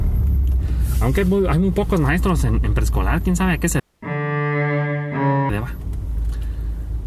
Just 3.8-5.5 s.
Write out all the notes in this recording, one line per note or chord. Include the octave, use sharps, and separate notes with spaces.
D3
C#3